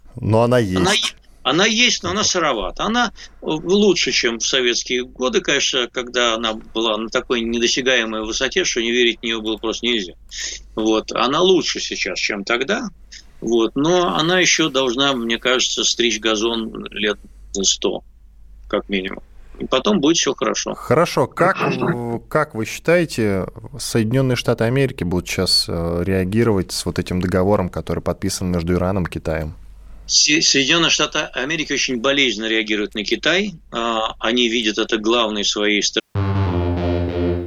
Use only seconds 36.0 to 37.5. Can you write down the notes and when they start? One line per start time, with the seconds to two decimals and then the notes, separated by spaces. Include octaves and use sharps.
36.15 G2
36.35 G2
36.46 F2
36.76 F2
37.08 F2